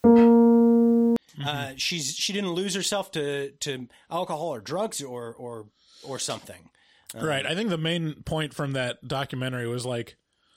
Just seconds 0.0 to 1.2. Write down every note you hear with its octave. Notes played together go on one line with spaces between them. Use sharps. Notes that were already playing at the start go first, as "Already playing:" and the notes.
A#3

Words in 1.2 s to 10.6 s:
Uh, she's she didn't lose herself to to alcohol or drugs or or or something. right. I think the main point from that documentary was like